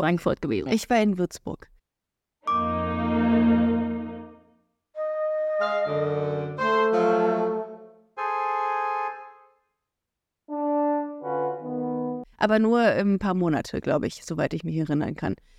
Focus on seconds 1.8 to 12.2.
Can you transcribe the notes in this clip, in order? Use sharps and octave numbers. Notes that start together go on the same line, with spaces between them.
F2 A#3 D#4 D6
D#5
G#3 F5
F#2 D3
A3 C5
F3 F#3
G#4 A4 C5 G#5
D4
D3 C#4 F4 F#4 B4
D#3 B3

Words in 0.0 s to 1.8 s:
Frankfurt gewesen. Ich war in Würzburg.